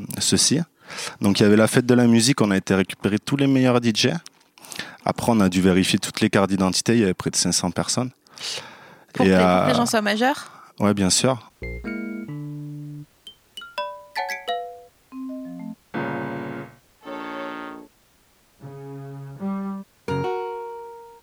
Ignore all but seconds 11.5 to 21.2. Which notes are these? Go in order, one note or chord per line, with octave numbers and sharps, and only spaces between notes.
A#1 C7
G#3 A#3 E4 F6 C#7
D3 D4
G7
F6 F#7
D5 B5
C#5 F#5 G#5 A5 A6 B6
G#6 B6 C#7 D7
B4 F5
C4
D#5
F3
A3
G1 A#2 C#3
A#1 D#3 A4 C#5
C#3
G3
F#2 C#3 A#4
F#4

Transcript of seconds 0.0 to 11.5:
ceci. Donc il y avait la fête de la musique, on a été récupérer tous les meilleurs DJ. Après, on a dû vérifier toutes les cartes d'identité, il y avait près de 500 personnes. Pour Et, que les, euh, les gens soient majeurs Ouais, bien sûr.